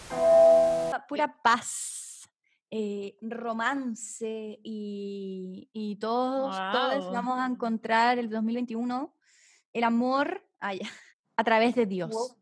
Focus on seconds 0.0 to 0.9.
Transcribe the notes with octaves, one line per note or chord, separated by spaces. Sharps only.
E3 B3 G5 C6